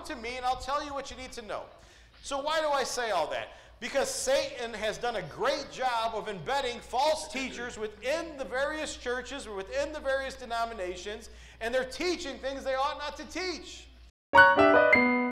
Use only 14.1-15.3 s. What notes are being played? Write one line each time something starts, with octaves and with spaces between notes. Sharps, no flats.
C#5 A#5 C#6 F#6
D4 G4 E5
B4 D5 D#5
B3 C7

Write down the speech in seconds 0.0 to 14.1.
to me and I'll tell you what you need to know. So, why do I say all that? Because Satan has done a great job of embedding false teachers within the various churches or within the various denominations, and they're teaching things they ought not to teach.